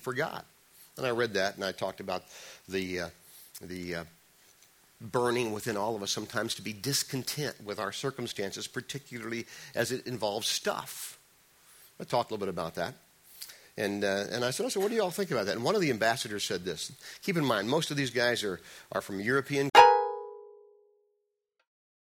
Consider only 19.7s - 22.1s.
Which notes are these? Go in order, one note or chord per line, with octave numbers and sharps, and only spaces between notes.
G#4 A#4 B4 G#5